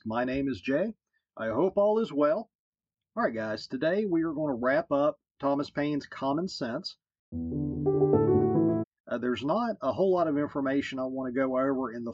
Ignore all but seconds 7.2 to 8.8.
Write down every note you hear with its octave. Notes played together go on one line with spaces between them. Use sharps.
E2
D3
D3
G4
D3
G4
A2 A4
F#4
A2
F#4
E3 E4
E4